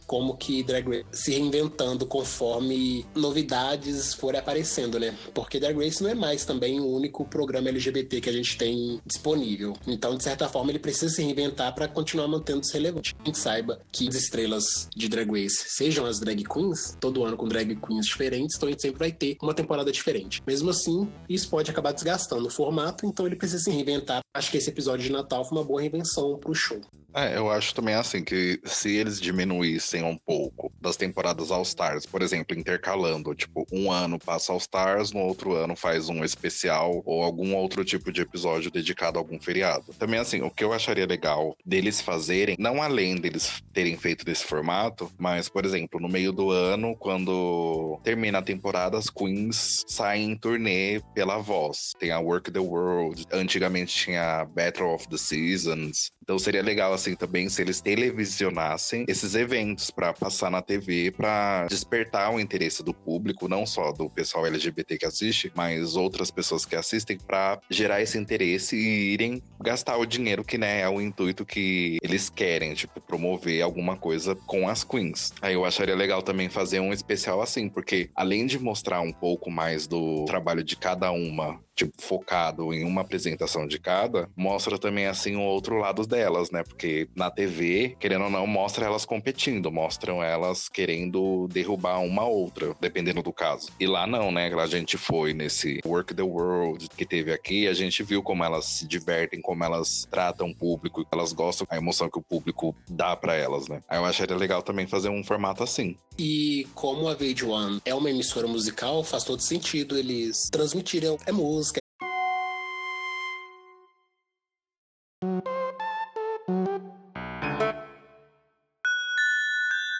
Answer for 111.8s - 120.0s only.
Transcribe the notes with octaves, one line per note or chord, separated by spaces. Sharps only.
F#4 C6
F#3
C5
A5
A4
F#3
G4
B1
C#2 D3 D#7
A3
F#6
A6
G6